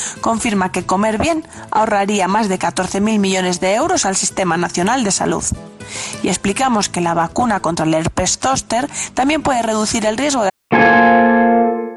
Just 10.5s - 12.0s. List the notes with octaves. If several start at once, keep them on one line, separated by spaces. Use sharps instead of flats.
A#3 F4 A4 C5 G#5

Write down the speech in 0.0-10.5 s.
confirma que comer bien ahorraría más de 14.000 millones de euros al Sistema Nacional de Salud. Y explicamos que la vacuna contra el herpes zóster también puede reducir el riesgo de